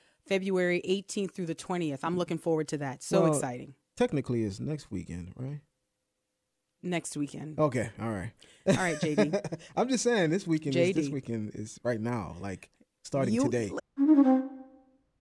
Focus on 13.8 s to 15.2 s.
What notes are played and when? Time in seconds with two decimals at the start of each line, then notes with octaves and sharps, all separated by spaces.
13.98 C#4
14.06 D#4
14.15 C#4
14.23 C4